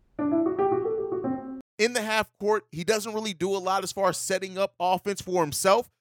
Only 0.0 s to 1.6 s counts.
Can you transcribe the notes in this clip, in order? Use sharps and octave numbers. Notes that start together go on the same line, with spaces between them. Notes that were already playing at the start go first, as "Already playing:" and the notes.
D4
E4
F#4
G4
F#4
A4
G4
F#4
C4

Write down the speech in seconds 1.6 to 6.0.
in the half court, he doesn't really do a lot as far as setting up offense for himself.